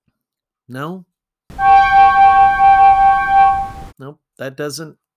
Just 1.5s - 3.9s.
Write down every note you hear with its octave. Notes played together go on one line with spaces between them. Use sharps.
G5 C#6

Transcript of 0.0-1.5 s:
no,